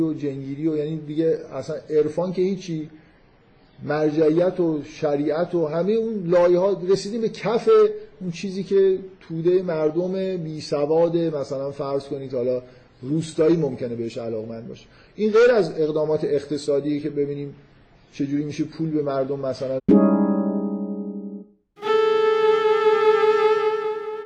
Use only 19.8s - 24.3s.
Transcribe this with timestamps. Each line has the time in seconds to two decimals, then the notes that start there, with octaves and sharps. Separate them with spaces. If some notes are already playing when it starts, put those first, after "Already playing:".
19.89 G3 G#3 C#4 D#4 E4 G#4
21.80 G#4 A4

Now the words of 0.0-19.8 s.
و جنگیری و یعنی دیگه اصلا عرفان که هیچی مرجعیت و شریعت و همه اون لایه ها رسیدیم به کف اون چیزی که توده مردم بی سواد مثلا فرض کنید حالا روستایی ممکنه بهش علاقمند باشه. این غیر از اقدامات اقتصادی که ببینیم چجوری میشه پول به مردم مثلا